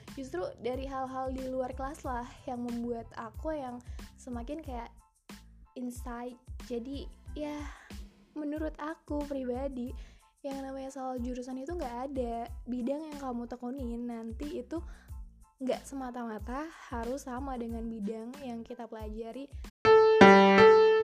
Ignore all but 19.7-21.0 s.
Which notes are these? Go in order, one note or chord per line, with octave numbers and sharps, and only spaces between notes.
A4
G3
A4